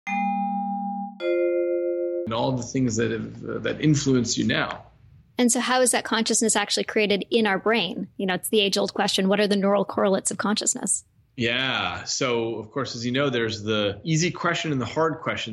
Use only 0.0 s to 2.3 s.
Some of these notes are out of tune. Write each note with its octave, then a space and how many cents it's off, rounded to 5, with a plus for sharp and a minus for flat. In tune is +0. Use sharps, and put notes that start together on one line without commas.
G3 +0 A#3 +0 G5 +45
F4 +0 C5 +0 D#5 -35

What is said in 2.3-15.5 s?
and all the things that have, uh, that influence you now. And so, how is that consciousness actually created in our brain? You know, it's the age old question what are the neural correlates of consciousness? Yeah. So, of course, as you know, there's the easy question and the hard question.